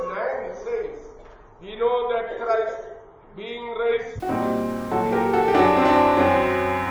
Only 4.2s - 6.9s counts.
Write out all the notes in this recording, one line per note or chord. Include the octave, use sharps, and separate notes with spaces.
F#4
A#2 G3 C4 D#4
A#2 F#3 F#4 A4
G4 A#4
F#4 A4
G4
F#2 F#3 D4 F#4
C4
D4
F#2 F#3 C4